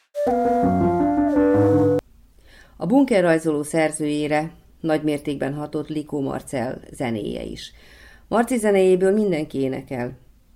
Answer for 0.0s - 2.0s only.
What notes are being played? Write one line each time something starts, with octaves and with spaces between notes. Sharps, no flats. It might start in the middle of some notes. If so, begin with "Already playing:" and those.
D5
B3 F5 G5
B3
F#2
F3
D4
D4
D4 B4
G#2
D3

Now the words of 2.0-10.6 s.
A bunkerrajzoló szerzőjére nagymértékben hatott Likó Marcel zenéje is. Marci zenéjéből mindenki énekel.